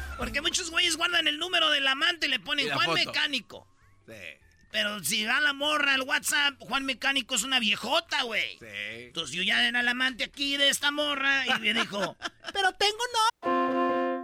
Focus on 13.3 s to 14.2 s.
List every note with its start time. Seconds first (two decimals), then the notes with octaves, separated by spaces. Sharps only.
13.44 C4 F4
13.68 C4
13.75 F4
13.89 C4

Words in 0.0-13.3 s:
Porque muchos güeyes guardan el número del amante y le ponen Y Juan foto. Mecánico. Sí. Pero si va la morra al WhatsApp, Juan Mecánico es una viejota, güey. Sí. Entonces yo ya era el amante aquí de esta morra y me dijo, Pero tengo